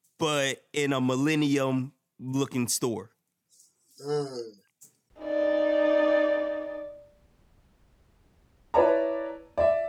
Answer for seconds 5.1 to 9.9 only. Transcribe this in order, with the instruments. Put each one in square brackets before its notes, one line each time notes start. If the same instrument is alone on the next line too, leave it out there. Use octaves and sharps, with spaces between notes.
[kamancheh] D#4 D5
[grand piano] E4 B4 C#5 D5 A5 A#5
D5 E5